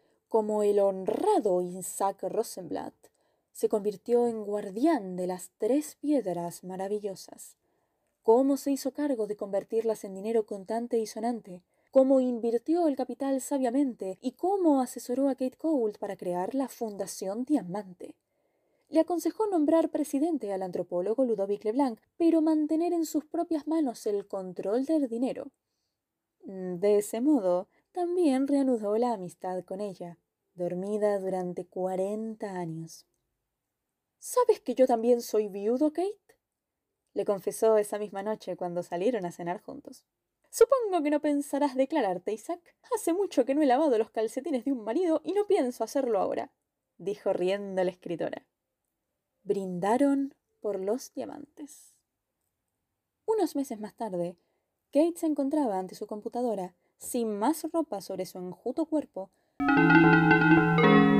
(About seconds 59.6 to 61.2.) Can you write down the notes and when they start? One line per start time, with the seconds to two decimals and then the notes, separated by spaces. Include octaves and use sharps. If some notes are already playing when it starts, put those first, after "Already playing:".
Already playing: C#4
59.68 D#4
59.77 E3 E4
59.90 D#4
59.95 E4
60.04 E3
60.13 D#4
60.31 E3 E4
60.41 D#4
60.51 E4
60.57 E3
60.78 A#4
60.83 G#3 C#4 G#4